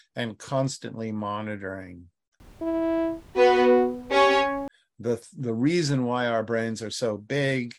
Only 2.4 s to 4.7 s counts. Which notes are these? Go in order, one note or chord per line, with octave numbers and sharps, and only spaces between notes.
E4
B3 F#4 B4
C#4 G4 C#5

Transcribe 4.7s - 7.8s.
The, the reason why our brains are so big